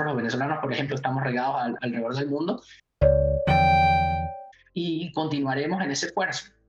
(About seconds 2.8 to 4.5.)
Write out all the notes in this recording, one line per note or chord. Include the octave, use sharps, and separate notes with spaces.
C#2 C#5 D5
E2 D3 F3 G5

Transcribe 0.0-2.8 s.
los venezolanos, por ejemplo, estamos regados alrededor del mundo